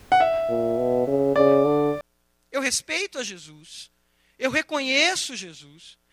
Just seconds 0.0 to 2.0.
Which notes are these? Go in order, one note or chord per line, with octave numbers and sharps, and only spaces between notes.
F#5
E5
A#2
B2
C#3
C#3 D5
D3